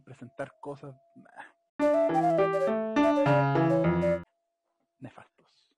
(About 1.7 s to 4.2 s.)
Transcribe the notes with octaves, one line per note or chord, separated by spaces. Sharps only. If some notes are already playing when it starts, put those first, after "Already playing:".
D4 D5
E5
E3 G5
F5
E5
G4 D5
D5
C#5
A3
D4
E5
C#5
C#3 D5
E3
C#5
F2
D5